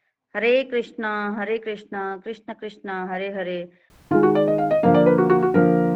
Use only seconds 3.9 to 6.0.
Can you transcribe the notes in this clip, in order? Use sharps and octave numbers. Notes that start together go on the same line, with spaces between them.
D#3 G#3 F4
F#4
D5
D#5
F5
D#5
D3 F3 A#3 F5
D5
B4
F#4
F#4
F#4
D3 F3 A#3 A#4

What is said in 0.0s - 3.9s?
हरे कृष्णा हरे कृष्णा, कृष्ण कृष्णा, हरे हरे